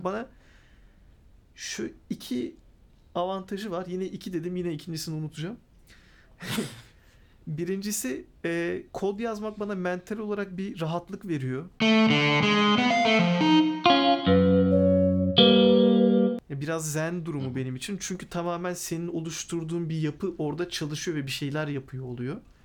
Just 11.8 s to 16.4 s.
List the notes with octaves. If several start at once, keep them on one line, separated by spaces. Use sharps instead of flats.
A3
D3
G#3
B3
F5
A3
F3
D#4
C#4 F4 F5
F#2 B4
C#5
G3 A#3 B4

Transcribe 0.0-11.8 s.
Bana şu iki avantajı var. Yine iki dedim. Yine ikincisini unutacağım. Birincisi e, kod yazmak bana mental olarak bir rahatlık veriyor.